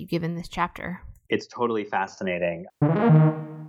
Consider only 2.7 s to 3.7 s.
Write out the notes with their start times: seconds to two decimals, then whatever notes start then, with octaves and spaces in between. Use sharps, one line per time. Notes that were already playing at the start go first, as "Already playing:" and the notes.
2.82 D3
2.89 E3
2.95 G#3
3.02 A#3
3.09 D#3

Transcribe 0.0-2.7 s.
you give in this chapter it's totally fascinating.